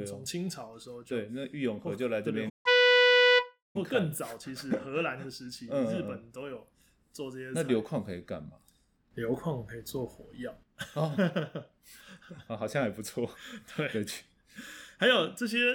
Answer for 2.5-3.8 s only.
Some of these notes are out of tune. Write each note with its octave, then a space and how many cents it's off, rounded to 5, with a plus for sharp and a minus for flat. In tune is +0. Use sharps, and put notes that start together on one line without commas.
B4 +0